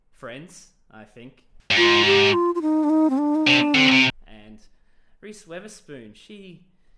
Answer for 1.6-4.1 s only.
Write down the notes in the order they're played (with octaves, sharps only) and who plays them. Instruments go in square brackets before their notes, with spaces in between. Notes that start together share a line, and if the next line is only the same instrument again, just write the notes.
[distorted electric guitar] G2
[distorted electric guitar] G#2 [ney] F4
[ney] G4
F4
F4
D#4
D4
D#4
C4
D4
D#4
[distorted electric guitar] C3 [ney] D4
[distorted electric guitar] D3 [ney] C4
[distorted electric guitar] C3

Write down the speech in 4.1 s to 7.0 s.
and Reese Witherspoon. She